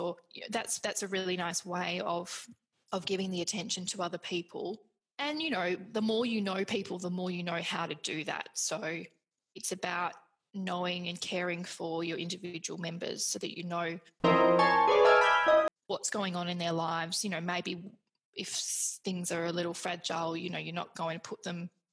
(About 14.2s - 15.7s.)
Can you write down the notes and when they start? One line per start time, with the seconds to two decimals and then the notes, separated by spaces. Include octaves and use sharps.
14.24 F3 C4 E4 A#4 C5 D#5
14.59 A#4 C5 C#5 G#5 A5 C#6
14.88 G#4 B4 C#5 D5
15.04 D#5 E5 G#5 A5 D6 F6
15.21 B5 D6 E6 F6 G6 G#6
15.47 E4 D#5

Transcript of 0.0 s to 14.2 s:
Or you know, that's that's a really nice way of of giving the attention to other people. And you know, the more you know people, the more you know how to do that. So it's about knowing and caring for your individual members so that you know